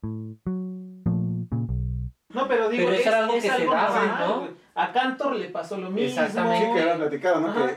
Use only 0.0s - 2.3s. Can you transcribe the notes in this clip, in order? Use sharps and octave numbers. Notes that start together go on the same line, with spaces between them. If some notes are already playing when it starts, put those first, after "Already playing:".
A2
F#3
A#2 F3 A3
A#2 C#3
B1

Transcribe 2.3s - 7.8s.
No, pero digo, Pero eso es, era algo es que se algo daba, normal, ¿no? A Cantor le pasó lo mismo. Exactamente. Sí, que habían platicado, ¿no? Ajá.